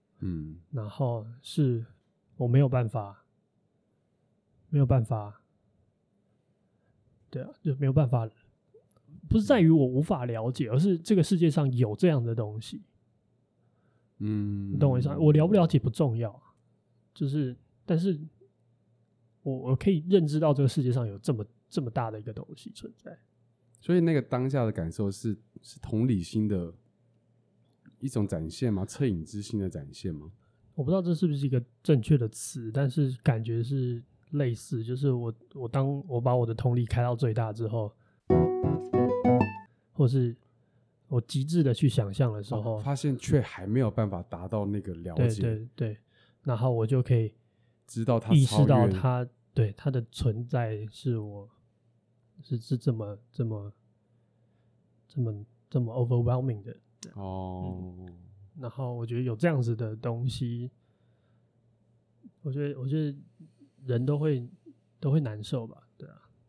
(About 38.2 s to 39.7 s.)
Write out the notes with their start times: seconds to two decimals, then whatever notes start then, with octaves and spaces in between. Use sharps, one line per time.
38.30 E2 C#3 E3 F#4
38.63 E2 C#3 E3
38.93 B2 B3 F#4
39.09 B4
39.24 B2 B3 F#5
39.41 A5